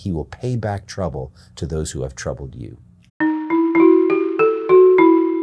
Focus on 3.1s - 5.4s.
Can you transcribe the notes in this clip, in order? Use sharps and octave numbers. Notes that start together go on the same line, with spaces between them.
D#4
E4
E4
F#4
G4
A4
F#4
E4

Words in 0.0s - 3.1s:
He will pay back trouble to those who have troubled you.